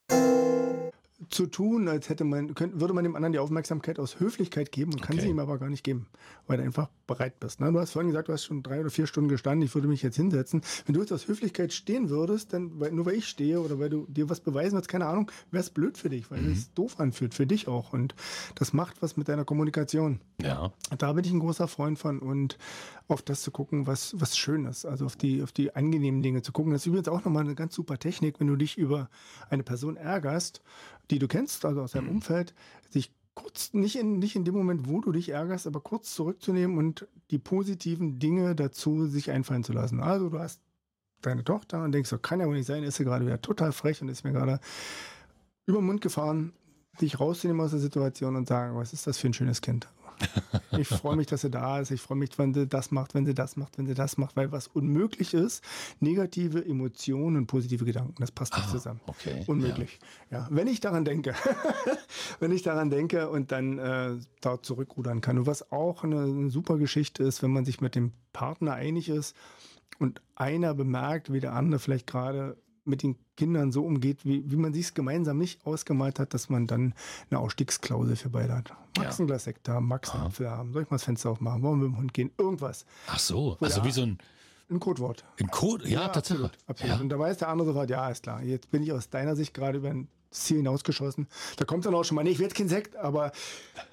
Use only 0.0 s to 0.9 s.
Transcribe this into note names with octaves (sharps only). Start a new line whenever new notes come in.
E3 C4 F4 A#4 C5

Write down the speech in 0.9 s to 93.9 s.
zu tun, als hätte man, könnte, würde man dem anderen die Aufmerksamkeit aus Höflichkeit geben und kann sie ihm aber gar nicht geben, weil du einfach bereit bist. Ne? Du hast vorhin gesagt, du hast schon drei oder vier Stunden gestanden, ich würde mich jetzt hinsetzen. Wenn du jetzt aus Höflichkeit stehen würdest, dann, weil, nur weil ich stehe oder weil du dir was beweisen willst, keine Ahnung, wäre es blöd für dich, weil mhm. es doof anfühlt, für dich auch. Und das macht was mit deiner Kommunikation. Ja. Da bin ich ein großer Freund von und auf das zu gucken, was, was schön ist. Also auf die, auf die angenehmen Dinge zu gucken. Das ist übrigens auch nochmal eine ganz super Technik, wenn du dich über eine Person ärgerst, die du kennst, also aus deinem mhm. Umfeld, sich kurz, nicht in, nicht in dem Moment, wo du dich ärgerst, aber kurz zurückzunehmen und die positiven Dinge dazu sich einfallen zu lassen. Also du hast deine Tochter und denkst, so kann ja wohl nicht sein, ist sie gerade wieder total frech und ist mir gerade über den Mund gefahren, dich rauszunehmen aus der Situation und sagen, was ist das für ein schönes Kind? Ich freue mich, dass sie da ist. Ich freue mich, wenn sie das macht, wenn sie das macht, wenn sie das macht, weil was unmöglich ist, negative Emotionen und positive Gedanken, das passt nicht ah, zusammen. Okay. Unmöglich. Ja. ja. wenn ich daran denke, wenn ich daran denke und dann äh, dort zurückrudern kann. Und was auch eine, eine super Geschichte ist, wenn man sich mit dem Partner einig ist und einer bemerkt, wie der andere vielleicht gerade mit den Kindern so umgeht, wie, wie man sich es gemeinsam nicht ausgemalt hat, dass man dann eine Ausstiegsklausel für beide hat. Max ja. ein Glas Sekt haben, Max einen Apfel haben, soll ich mal das Fenster aufmachen, wollen wir mit dem Hund gehen, irgendwas. Ach so, also wie so ein... Ein Codewort. Ein Code, ja, ja tatsächlich. Absolut. absolut. Ja. Und da weiß der andere sofort, ja, ist klar, jetzt bin ich aus deiner Sicht gerade über ein Ziel hinausgeschossen. Da kommt dann auch schon mal, nee, ich werde kein Sekt, aber